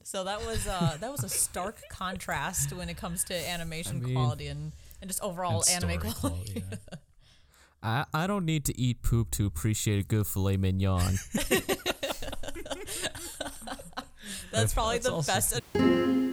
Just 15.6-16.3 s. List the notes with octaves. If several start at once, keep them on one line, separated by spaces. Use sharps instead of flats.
C4 F4 G#4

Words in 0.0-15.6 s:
So that was uh that was a stark contrast when it comes to animation mean- quality and, and just overall and anime story quality. yeah. I, I don't need to eat poop to appreciate a good filet mignon. That's probably That's the also- best yeah.